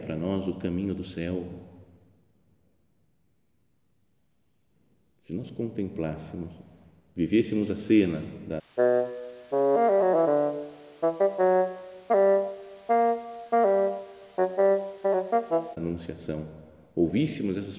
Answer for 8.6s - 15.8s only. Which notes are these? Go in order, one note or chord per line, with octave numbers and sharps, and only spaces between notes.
B2
C#3
A#3
G3
F#3
E3
D3
E3
G3
F#3
A#3
G3
A#3
A#3
G3
F#3
G3
G3
F#3
A#3
E3